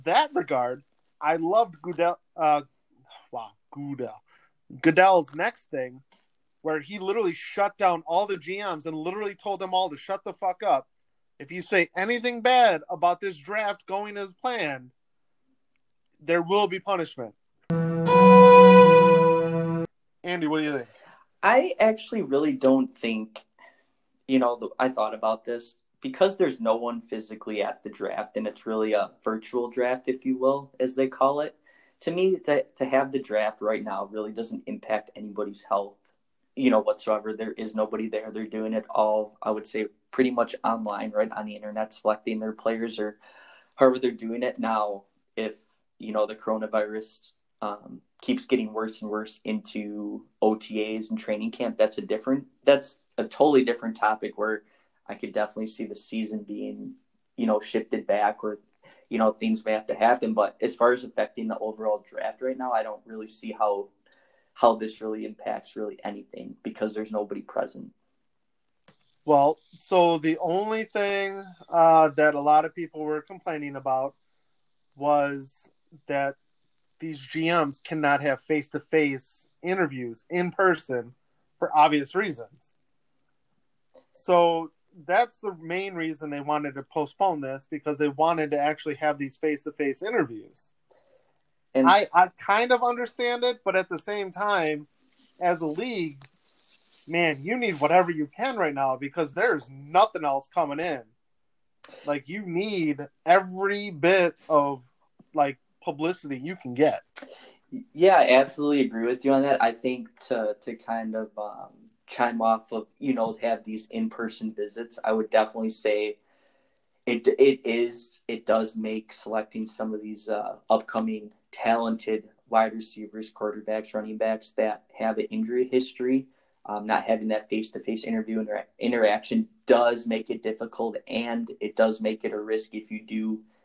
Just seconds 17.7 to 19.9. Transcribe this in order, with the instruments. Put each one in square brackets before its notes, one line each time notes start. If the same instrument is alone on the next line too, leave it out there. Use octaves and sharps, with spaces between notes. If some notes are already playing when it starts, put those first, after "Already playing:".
Already playing: [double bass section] E3
[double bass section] F#3 [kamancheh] B4
[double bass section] E3